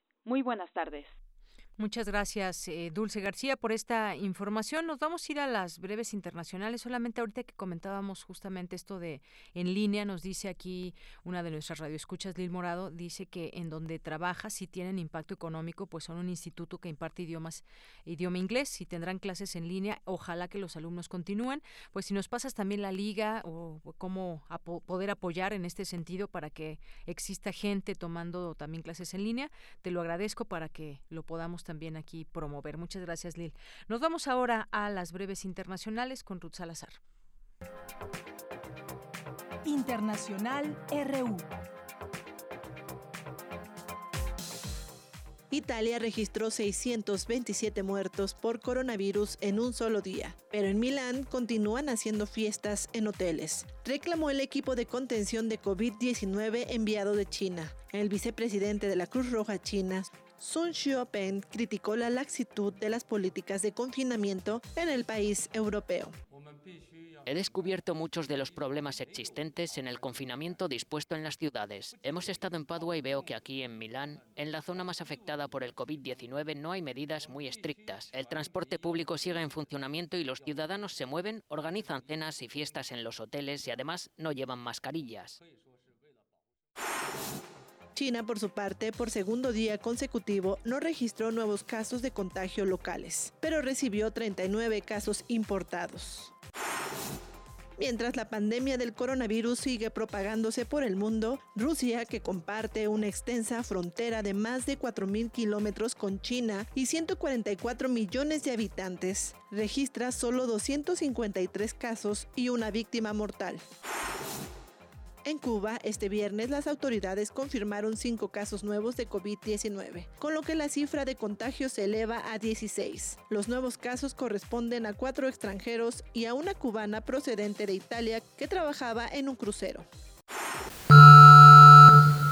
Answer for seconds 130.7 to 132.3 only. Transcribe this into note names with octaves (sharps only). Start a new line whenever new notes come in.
D3 E6 F6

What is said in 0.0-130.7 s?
Muy buenas tardes. Muchas gracias, eh, Dulce García, por esta información. Nos vamos a ir a las breves internacionales. Solamente ahorita que comentábamos justamente esto de en línea, nos dice aquí una de nuestras radioescuchas, Lil Morado, dice que en donde trabaja, si tienen impacto económico, pues son un instituto que imparte idiomas, idioma inglés, si tendrán clases en línea, ojalá que los alumnos continúen. Pues si nos pasas también la liga o, cómo poder apoyar en este sentido para que exista gente tomando también clases en línea, te lo agradezco para que lo podamos también aquí promover. Muchas gracias, Lil. Nos vamos ahora a las breves internacionales con Ruth Salazar. Internacional RU. Italia registró 627 muertos por coronavirus en un solo día, pero en Milán continúan haciendo fiestas en hoteles, reclamó el equipo de contención de COVID-19 enviado de China. El vicepresidente de la Cruz Roja China, Sun Xiaopeng criticó la laxitud de las políticas de confinamiento en el país europeo. He descubierto muchos de los problemas existentes en el confinamiento dispuesto en las ciudades. Hemos estado en Padua y veo que aquí en Milán, en la zona más afectada por el COVID-19, no hay medidas muy estrictas. El transporte público sigue en funcionamiento y los ciudadanos se mueven, organizan cenas y fiestas en los hoteles y además no llevan mascarillas. China, por su parte, por segundo día consecutivo, no registró nuevos casos de contagio locales, pero recibió 39 casos importados. Mientras la pandemia del coronavirus sigue propagándose por el mundo, Rusia, que comparte una extensa frontera de más de 4.000 kilómetros con China y 144 millones de habitantes, registra solo 253 casos y una víctima mortal. En Cuba, este viernes las autoridades confirmaron cinco casos nuevos de COVID-19, con lo que la cifra de contagios se eleva a 16. Los nuevos casos corresponden a cuatro extranjeros y a una cubana procedente de Italia que trabajaba en un crucero.